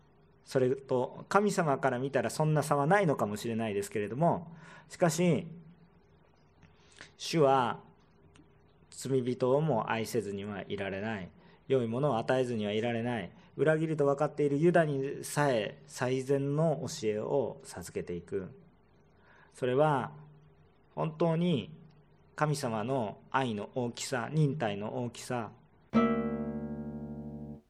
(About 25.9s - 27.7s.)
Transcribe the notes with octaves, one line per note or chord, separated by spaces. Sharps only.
D2 A#3 E5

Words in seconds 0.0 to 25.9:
それと神様から見たらそんな差はないのかもしれないですけれどもしかし主は罪人をも愛せずにはいられない。良いものを与えずにはいられない。裏切りと分かっているユダにさえ最善の教えを授けていく。それは本当に神様の愛の大きさ忍耐の大きさ